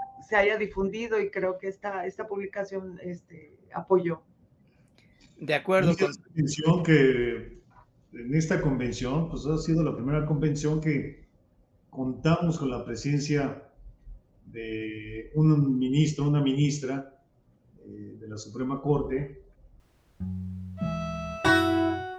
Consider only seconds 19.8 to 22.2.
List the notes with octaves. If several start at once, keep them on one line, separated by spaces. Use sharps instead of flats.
F#2
D1 E3 G#3 E5
F#2 A#2 E4 F#4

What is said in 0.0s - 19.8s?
se haya difundido y creo que esta, esta publicación este, apoyó. De acuerdo. Con... que en esta convención, pues ha sido la primera convención que contamos con la presencia de un ministro, una ministra, de la Suprema Corte.